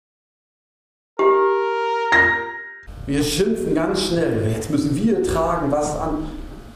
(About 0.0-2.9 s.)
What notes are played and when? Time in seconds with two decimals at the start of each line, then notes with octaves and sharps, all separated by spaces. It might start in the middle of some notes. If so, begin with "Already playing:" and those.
1.19 G4 A#4
2.12 A#6